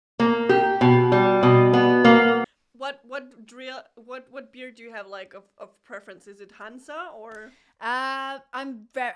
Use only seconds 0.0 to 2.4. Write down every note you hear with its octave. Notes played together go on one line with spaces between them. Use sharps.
A#3
G4
B2
G3
B2
B3
A#3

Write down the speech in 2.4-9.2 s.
What what drill what what beer do you have like of, of preference? Is it Hansa or Uh, I'm very.